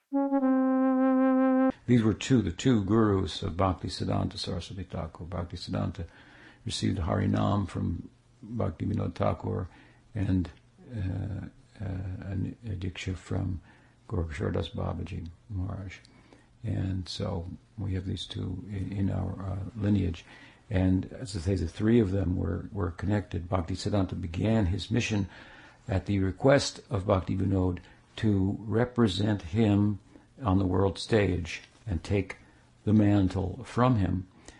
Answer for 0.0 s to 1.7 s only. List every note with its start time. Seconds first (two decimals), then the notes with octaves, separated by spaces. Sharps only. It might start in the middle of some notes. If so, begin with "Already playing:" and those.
0.12 C#4
0.30 C#4
0.41 C4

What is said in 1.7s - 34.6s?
These were two, the two gurus of Bhakti Siddhanta Saraswati Thakur. Bhakti Siddhanta received Harinam from Bhaktivinoda Thakur and uh, uh, a diksha from Gaura Das Babaji Maharaj. And so we have these two in, in our uh, lineage. And as I say, the three of them were, were connected. Bhakti Siddhanta began his mission at the request of Bhakti Vinod to represent him on the world stage and take the mantle from him,